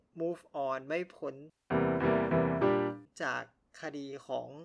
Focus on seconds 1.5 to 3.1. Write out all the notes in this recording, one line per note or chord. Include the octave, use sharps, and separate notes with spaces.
E2 C3 E3 G3 A#3
E2 C3 E3 G3 A#3
E2 C3 E3 G3 A#3
A#2 G3 D4 G4